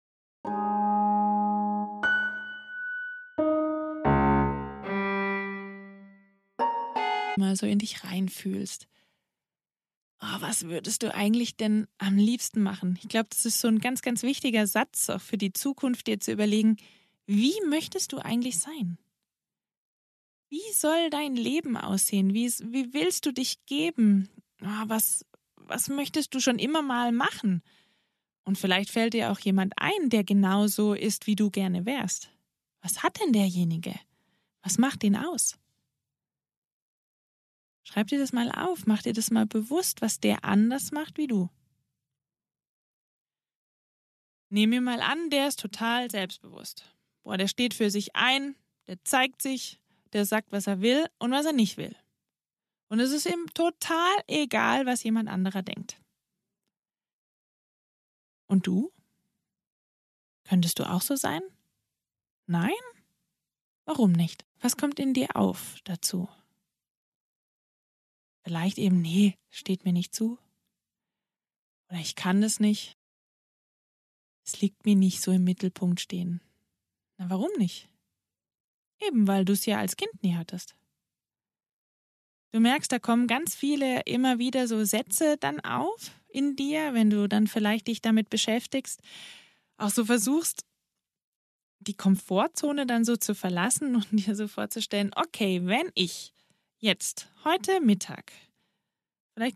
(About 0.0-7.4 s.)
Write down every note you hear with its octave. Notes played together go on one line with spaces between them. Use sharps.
G#3 D#4
F#6
D#4
C#2
G3
C#5 A#5
G#4 F#5 A5